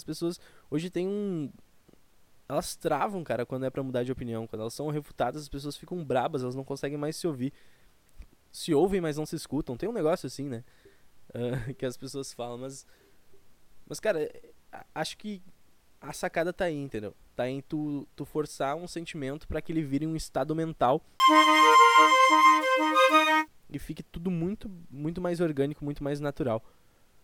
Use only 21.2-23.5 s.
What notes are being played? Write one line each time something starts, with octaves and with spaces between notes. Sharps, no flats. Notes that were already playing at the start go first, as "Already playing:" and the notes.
Already playing: C6
D#4
D#4
A#4
A#4
D#4
C5
D#4
D#4
C5 C6
D#4 C6
C5 D#6
D#4 D#6
D#4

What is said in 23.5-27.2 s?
e fique tudo muito, muito mais orgânico, muito mais natural.